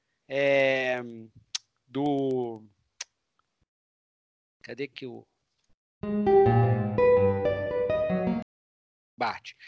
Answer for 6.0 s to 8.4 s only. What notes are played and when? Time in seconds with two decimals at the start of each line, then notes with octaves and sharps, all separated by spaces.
6.03 G#3
6.27 G4
6.46 A#2
6.63 G#2
6.98 B4
7.17 G2
7.45 D5
7.71 B4
7.90 D#5
8.10 F#3
8.27 A#3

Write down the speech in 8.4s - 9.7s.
Bart?